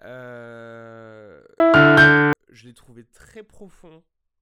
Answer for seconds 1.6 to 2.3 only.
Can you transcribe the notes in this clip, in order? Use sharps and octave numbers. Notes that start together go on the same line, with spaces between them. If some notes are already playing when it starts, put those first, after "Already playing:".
Already playing: E4
D3 F6
D3 G6